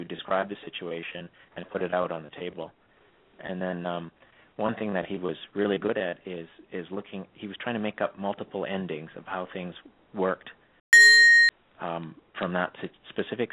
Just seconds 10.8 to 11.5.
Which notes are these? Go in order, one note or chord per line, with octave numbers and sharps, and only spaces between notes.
A#6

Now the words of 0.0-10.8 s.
describe the situation and put it out on the table. And then um, one thing that he was really good at is is looking. He was trying to make up multiple endings of how things worked